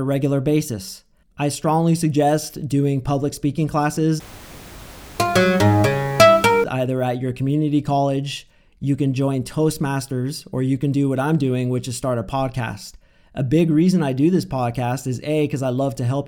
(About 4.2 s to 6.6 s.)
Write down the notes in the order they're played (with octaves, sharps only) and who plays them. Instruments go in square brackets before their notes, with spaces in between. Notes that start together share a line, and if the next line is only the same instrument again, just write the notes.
[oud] F4
F#3
G#2
C#3
E4
A#4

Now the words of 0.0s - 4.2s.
regular basis. I strongly suggest doing public speaking classes